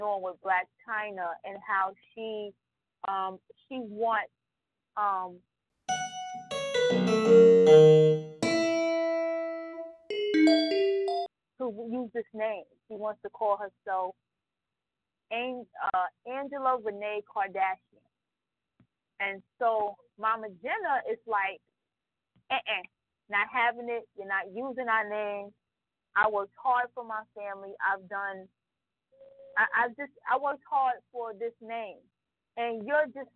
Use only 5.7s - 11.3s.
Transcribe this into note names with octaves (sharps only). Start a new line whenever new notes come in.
F#5
C#5
B4
B1
A3
F#2
D#3
E4
G#4
D#4
E5
G4
F5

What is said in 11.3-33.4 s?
to use this name. She wants to call herself uh, Angela Renee Kardashian. And so Mama Jenner is like, uh-uh, not having it. You're not using our name. I worked hard for my family. I've done. I, I just I worked hard for this name, and you're just